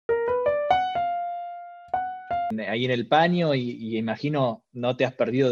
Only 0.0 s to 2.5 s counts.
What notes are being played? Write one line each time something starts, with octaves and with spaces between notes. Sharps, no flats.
A#4
B4
D5
F#5
F5
F#5
F5